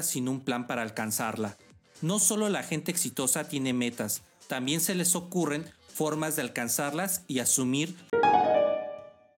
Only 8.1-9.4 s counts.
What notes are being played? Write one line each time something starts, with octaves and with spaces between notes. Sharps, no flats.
A#4
G#5
F#5
D#5
D5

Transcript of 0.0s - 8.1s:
sin un plan para alcanzarla. No solo la gente exitosa tiene metas, también se les ocurren formas de alcanzarlas y asumir